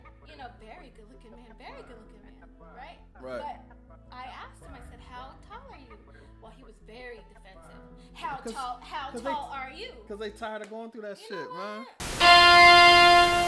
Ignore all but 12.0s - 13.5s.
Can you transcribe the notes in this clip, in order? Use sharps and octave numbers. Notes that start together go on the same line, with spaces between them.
F4 F5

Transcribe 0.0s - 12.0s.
you know, very good looking man, very good looking man, right? Right. But How tall? How 'cause they- tall are you? Cause they tired of going through that You shit, man.